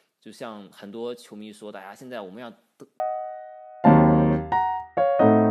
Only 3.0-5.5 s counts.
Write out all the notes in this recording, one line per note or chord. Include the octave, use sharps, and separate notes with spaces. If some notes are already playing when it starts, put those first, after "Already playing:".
Already playing: D#5 F#5
D#2 D#3 F#3 C4 F5 A5
F#5 A#5
C#5 F5
A2 A3 C4 D#4 D#5 F#5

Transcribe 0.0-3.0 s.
就像很多球迷说的，哎呀，现在我们让德